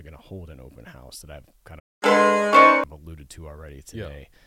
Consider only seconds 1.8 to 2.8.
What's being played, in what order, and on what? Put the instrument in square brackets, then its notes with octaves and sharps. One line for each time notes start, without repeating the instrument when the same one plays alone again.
[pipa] D3 B4 C6 [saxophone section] G#3
[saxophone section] A#3 B4 [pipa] C#4 C5 D5 [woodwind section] D#4 C#6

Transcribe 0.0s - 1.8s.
going to hold an open house that I've kind